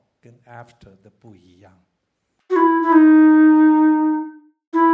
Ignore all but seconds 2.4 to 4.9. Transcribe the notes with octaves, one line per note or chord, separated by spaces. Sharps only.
F#4
E4
E4
D#4
E4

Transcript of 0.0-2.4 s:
跟 after 的不一样。